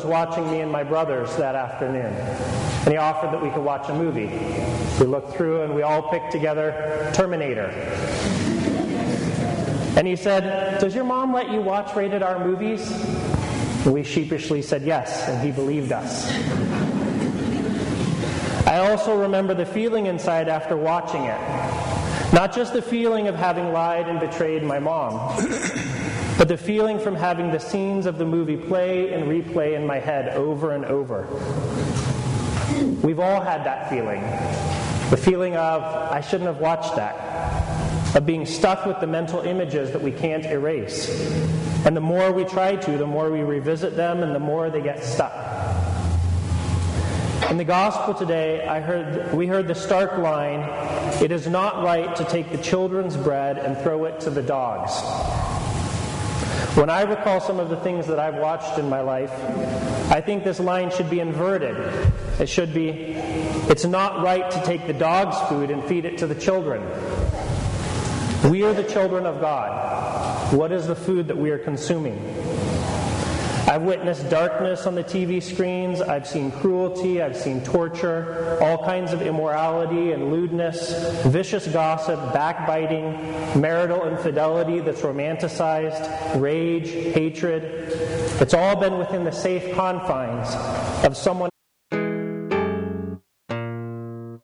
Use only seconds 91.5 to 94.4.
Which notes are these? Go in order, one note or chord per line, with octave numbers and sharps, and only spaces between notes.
E3 G#3
F#2 G#3 G4 A4
A#2